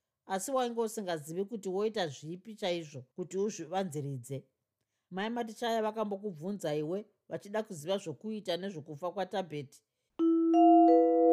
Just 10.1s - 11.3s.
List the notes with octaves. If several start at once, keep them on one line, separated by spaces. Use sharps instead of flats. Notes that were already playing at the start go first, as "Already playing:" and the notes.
E4
F5
B4